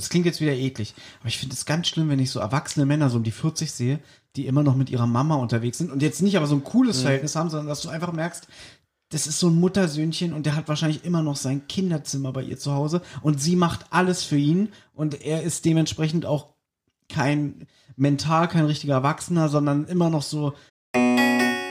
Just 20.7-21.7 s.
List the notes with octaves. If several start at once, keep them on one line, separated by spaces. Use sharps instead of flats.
B2
C#4
F#4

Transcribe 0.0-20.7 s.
Das klingt jetzt wieder eklig, aber ich finde es ganz schlimm, wenn ich so erwachsene Männer so um die 40 sehe, die immer noch mit ihrer Mama unterwegs sind und jetzt nicht aber so ein cooles Verhältnis haben, sondern dass du einfach merkst, das ist so ein Muttersöhnchen und der hat wahrscheinlich immer noch sein Kinderzimmer bei ihr zu Hause und sie macht alles für ihn und er ist dementsprechend auch kein mental kein richtiger Erwachsener, sondern immer noch so,